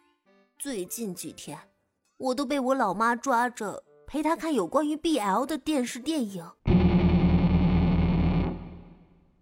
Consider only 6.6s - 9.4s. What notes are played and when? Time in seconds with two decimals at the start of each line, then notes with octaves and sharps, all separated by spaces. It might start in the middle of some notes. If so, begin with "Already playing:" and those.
6.67 D#1 E2 F3 F#3